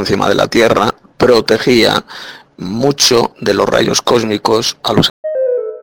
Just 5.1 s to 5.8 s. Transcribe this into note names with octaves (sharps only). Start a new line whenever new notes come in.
D#5
C5
B4
A4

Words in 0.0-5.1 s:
encima de la Tierra, protegía mucho de los rayos cósmicos a los